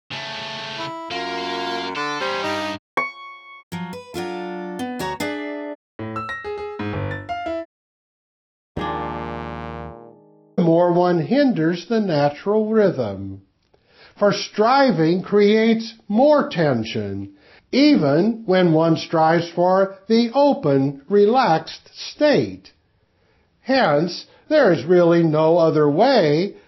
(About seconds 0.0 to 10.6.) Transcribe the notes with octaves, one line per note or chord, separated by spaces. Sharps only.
C#3 A3
E4
F#2 A#3 F4
D3 A4
G3 C#4 D#4 C5
G2 D#4 G4
C#6
F3 F#3
B4
F#3 D4 F4 A4
B3
D2 F#4 C#5 A#5
D4 G#4 D5 E5
A2
E6
A#6
G#4
G#4
G#2
G1
A6
F5
E4
D#2 A#2 D#3 F3 G#3 D4